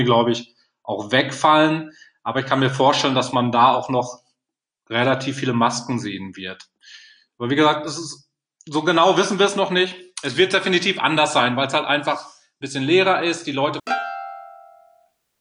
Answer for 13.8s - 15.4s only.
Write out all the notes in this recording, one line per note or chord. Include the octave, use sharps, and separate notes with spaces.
E5 F5 G5